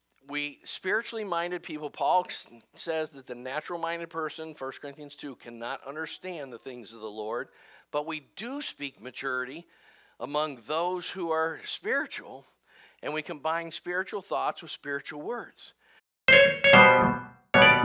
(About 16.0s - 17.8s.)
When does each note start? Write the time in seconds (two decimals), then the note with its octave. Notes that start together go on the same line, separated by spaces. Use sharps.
16.28 C5
16.33 C#5
16.64 C#5
16.73 B2 G3 B3 C5
17.54 B2 G3 B3 C#5
17.62 D5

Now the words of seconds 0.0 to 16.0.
we spiritually minded people paul says that the natural minded person 1 corinthians 2 cannot understand the things of the lord but we do speak maturity among those who are spiritual and we combine spiritual thoughts with spiritual words.